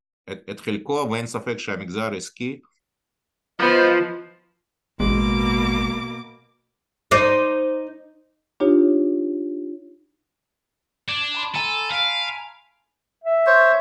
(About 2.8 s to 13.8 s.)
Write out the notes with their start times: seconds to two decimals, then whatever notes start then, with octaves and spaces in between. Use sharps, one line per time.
3.60 F3 B3 C5 D#5
5.00 A1 B2 G#3 A#3 D6
7.11 D#4 C5 D5
8.60 D4 D#4 F4 G4 C#5
11.08 D4 G#6
11.34 A5 B5 C6
11.55 A4 G#5 A#5 D#7
11.92 F5 B6 D7
13.24 E5
13.46 C5 C#5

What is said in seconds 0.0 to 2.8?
את, את חלקו ואין ספק שהמגזר העסקי